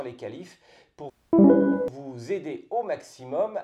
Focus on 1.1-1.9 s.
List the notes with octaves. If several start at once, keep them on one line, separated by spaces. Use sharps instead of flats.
E4
G3
C#4
B4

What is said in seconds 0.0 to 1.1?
les qualifs pour